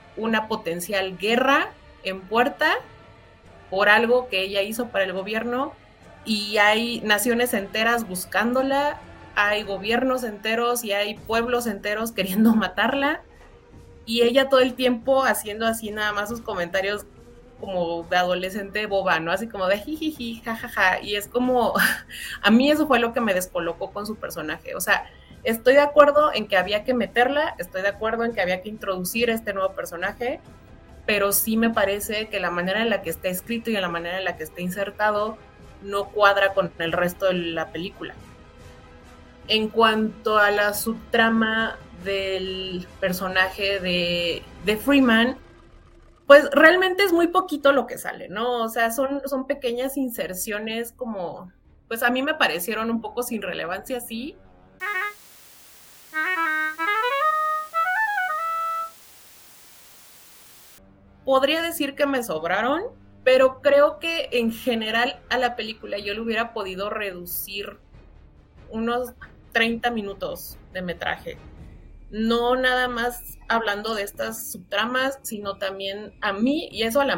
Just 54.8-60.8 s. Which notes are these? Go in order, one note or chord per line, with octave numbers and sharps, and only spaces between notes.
F#4
G#4
F#4
G#4
D#4
F#4
E4
D#4
E4
G#4
A4
B4
C#5
D#5
D#5
E5
F#5
A5
G#5
F#5
D#5
E5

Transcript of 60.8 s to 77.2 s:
Podría decir que me sobraron, pero creo que en general a la película yo le hubiera podido reducir unos 30 minutos de metraje. No nada más hablando de estas subtramas, sino también a mí, y eso a lo